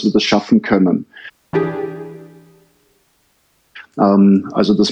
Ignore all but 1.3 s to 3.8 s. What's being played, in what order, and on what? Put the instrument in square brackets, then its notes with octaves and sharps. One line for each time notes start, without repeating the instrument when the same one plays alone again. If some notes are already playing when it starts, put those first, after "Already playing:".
[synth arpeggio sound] E3 D4 G4 G#4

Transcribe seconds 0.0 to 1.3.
wir das schaffen können.